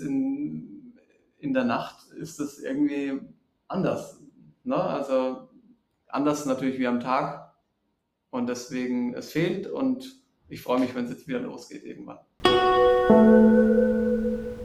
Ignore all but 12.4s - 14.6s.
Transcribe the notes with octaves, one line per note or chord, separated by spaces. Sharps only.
F#4 B4
A3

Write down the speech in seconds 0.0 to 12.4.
In, in der Nacht ist es irgendwie anders. Ne? Also anders natürlich wie am Tag. Und deswegen, es fehlt und ich freue mich, wenn es jetzt wieder losgeht irgendwann.